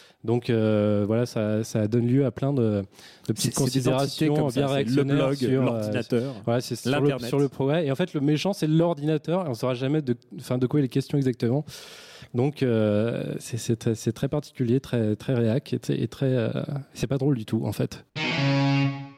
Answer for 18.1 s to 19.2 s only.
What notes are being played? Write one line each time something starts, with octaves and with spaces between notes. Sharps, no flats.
D#3
B2
E3
C#3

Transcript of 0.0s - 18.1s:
Donc euh, voilà, ça, ça donne lieu à plein de, de petites considérations comme bien ça, le blog, sur euh, l'ordinateur. voilà, c'est sur sur le progrès. Et en fait, le méchant, c'est l'ordinateur. Et on saura jamais de, enfin, de quoi il est question exactement. Donc, euh, c'est- très, très particulier, très, très réac et, très- euh, c'est pas drôle du tout, en fait.